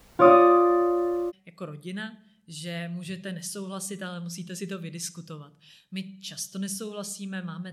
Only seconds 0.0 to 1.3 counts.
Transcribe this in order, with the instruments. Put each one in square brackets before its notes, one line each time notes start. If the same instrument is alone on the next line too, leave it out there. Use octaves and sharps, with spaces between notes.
[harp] F4 C#5 D5 D#6